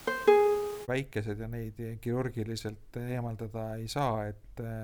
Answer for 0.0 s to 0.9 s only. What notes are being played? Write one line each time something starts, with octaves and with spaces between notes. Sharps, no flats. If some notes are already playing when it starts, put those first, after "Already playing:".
C5
G#4